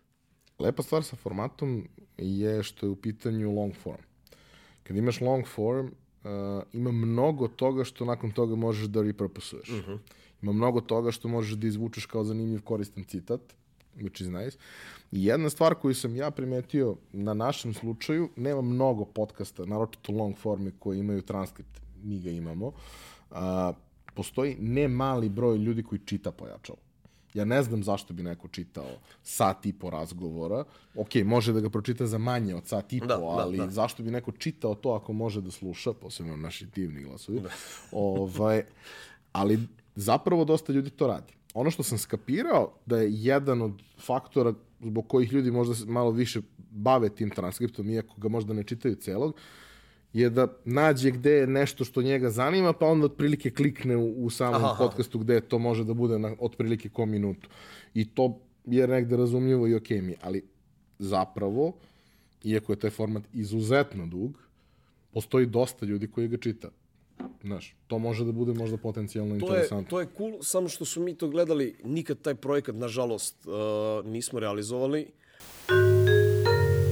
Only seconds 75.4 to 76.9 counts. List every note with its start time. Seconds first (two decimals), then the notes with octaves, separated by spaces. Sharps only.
75.69 G#2 D#3 F#4
76.07 G#4
76.45 F#2 C#3 A#4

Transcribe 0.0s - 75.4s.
Lepa stvar sa formatom je što je u pitanju long form. Kad imaš long form, uh, ima mnogo toga što nakon toga možeš da repurposuješ. Uh -huh. Ima mnogo toga što možeš da izvučeš kao zanimljiv koristan citat, which is nice. I jedna stvar koju sam ja primetio na našem slučaju, nema mnogo podcasta, naročito long forme koji imaju transkript, mi ga imamo, uh, postoji ne mali broj ljudi koji čita pojačalo. Ja ne znam zašto bi neko čitao sat i po razgovora. Ok, može da ga pročita za manje od sat i po, da, da ali da, da. zašto bi neko čitao to ako može da sluša, posebno naši divni glasovi. Da. ovaj, ali zapravo dosta ljudi to radi. Ono što sam skapirao da je jedan od faktora zbog kojih ljudi možda malo više bave tim transkriptom, iako ga možda ne čitaju celog, je da nađe gde je nešto što njega zanima, pa onda otprilike klikne u, u samom aha, podcastu gde to može da bude na otprilike ko minutu. I to je negde razumljivo i okej okay mi, ali zapravo, iako je taj format izuzetno dug, postoji dosta ljudi koji ga čita. Znaš, to može da bude možda potencijalno to interesantno. Je, to je cool, samo što su mi to gledali, nikad taj projekat, nažalost, uh, nismo realizovali,